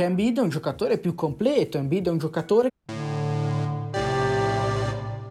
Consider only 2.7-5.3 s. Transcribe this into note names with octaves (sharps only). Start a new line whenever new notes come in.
A2 D3
A#1 A2 C3 G4 D5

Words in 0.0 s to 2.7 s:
Embiid è un giocatore più completo, Embiid è un giocatore